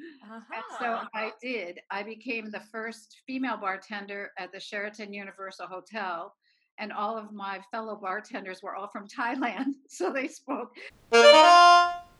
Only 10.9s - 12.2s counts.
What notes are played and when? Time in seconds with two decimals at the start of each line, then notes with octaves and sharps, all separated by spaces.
11.13 A#3
11.23 D5
11.33 D#4
11.43 F4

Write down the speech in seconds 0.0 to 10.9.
Uh-huh. And so. I did. I became the first female bartender at the Sheraton Universal Hotel. And all of my fellow bartenders were all from Thailand. So they spoke